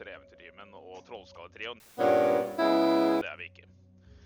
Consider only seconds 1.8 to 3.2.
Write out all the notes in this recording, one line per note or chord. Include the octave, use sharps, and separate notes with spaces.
G2 A#2 B3 C#4
C#3 G#3 B3 E4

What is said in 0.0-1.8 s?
til Eventyrtimen og Trollskalletrioen.